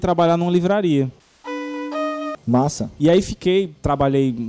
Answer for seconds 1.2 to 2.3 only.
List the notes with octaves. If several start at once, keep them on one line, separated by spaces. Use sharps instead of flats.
D4 B4
D#5